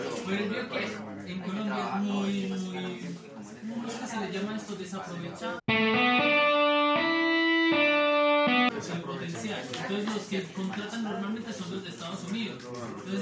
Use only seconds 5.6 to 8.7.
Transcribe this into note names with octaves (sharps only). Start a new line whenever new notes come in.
A3
B3
D4
E4
D4
B3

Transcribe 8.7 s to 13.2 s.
el potencial. Entonces los que contratan normalmente son los de Estados Unidos. Entonces